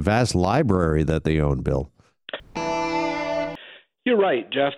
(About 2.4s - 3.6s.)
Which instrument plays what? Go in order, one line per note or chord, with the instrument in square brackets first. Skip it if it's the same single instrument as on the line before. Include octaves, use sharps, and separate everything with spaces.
[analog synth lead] E3 [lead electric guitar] D4